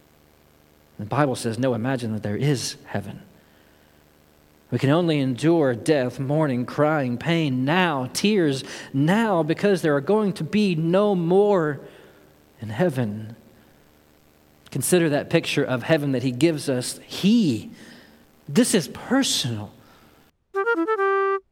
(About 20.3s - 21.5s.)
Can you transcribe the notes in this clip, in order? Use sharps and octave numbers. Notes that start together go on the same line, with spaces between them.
G4
A#4
E4
A4
G4